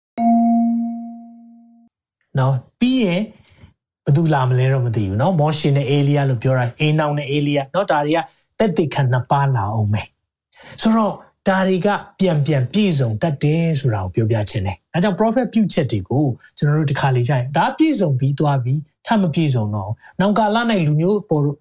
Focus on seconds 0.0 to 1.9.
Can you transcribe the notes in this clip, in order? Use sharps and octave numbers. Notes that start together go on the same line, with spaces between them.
A#3 F5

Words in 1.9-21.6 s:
နော်ပြီးရင်ဘယ်သူလာမလဲတော့မသိဘူးနော်မောရှေနဲ့အေလိယလို့ပြောတာအေနောင်နဲ့အေလိယနော်ဒါတွေကတက်တိခနှစ်ပါးလာအောင်မယ်။ဆိုတော့ဒါတွေက ပြန်ပြန်ပြည့်စုံတတ်တယ်ဆိုတာကိုပြောပြချင်တယ်။အဲကြောင့် prophet ပြုချက်တွေကို ကျွန်တော်တို့တစ်ခါလေကြာရင်ဒါပြည့်စုံပြီးသွားပြီးထပ်မပြည့်စုံတော့။နောက်ကာလ၌လူမျိုးပေါ်